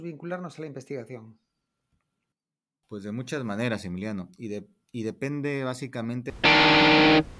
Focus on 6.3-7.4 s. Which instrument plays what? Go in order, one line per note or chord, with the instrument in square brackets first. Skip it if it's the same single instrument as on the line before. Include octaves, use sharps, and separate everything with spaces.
[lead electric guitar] D#3 D4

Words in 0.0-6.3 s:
vincularnos a la investigación? Pues de muchas maneras, Emiliano, y, depende básicamente